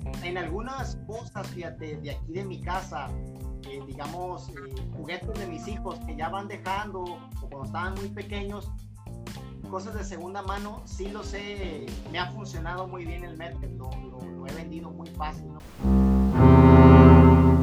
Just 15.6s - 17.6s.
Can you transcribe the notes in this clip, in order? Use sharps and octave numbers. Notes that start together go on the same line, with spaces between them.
C2
E2 C3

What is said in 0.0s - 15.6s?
En algunas cosas, fíjate, de aquí de mi casa, eh, digamos, eh, juguetes de mis hijos que ya van dejando o cuando estaban muy pequeños, cosas de segunda mano, sí lo sé, me ha funcionado muy bien el mercado, lo, lo, he vendido muy fácil, ¿no?